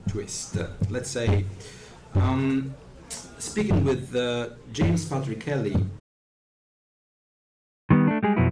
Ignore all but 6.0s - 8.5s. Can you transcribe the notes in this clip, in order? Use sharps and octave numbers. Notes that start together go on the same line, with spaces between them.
D#3 G3 B3
A3 D4
G3 G#3 G#4
F2 B2 F#3 B3 E4